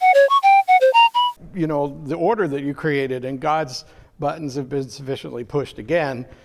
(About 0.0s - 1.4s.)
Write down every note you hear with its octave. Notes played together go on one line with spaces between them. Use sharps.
F#5
C#5
C#6
G5
F#5
C5
A#5
B5